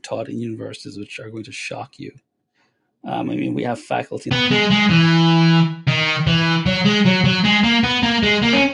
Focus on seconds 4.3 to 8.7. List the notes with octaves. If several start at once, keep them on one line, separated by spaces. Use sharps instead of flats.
B3
G#3
G#3
E3
D#3
E3
F#3
G#3
F#3
F#3
G#3
A#3
B3
A#3
G#3
A#3
C#4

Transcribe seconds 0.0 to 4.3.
taught in universities, which are going to shock you. Um, I mean, we have faculty